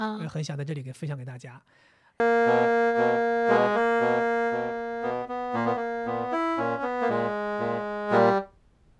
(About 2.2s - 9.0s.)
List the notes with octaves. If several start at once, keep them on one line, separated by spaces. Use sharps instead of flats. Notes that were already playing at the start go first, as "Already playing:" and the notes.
Already playing: A#3
B2
B2
B2 G#3
A#3
B2
B2
B2 B3
B3
A#2 A#3
B3
A#3
A#2 B3
E4
A#2 C#4
B3
A#3
A#2 G#3
A#2
A#2 G3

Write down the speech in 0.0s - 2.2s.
也很想在这里给分享给大家。